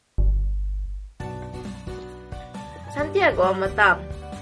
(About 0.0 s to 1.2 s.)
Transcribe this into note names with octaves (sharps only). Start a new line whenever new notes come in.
G1